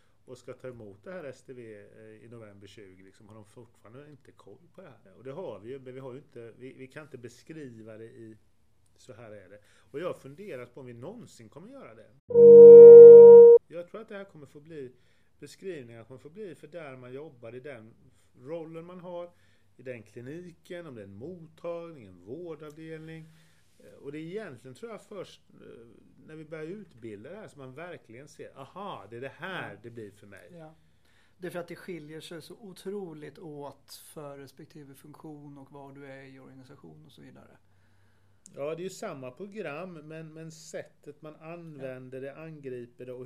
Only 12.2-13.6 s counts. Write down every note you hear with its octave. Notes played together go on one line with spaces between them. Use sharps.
G2 D3 G3 A#4